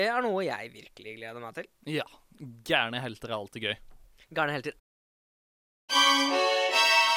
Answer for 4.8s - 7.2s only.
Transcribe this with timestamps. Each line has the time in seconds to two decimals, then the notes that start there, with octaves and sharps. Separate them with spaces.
5.91 C#4 B5 C#6 D6 G6
6.29 F#4 A4 C#5
6.71 E5 A#5 C#6 E6 G6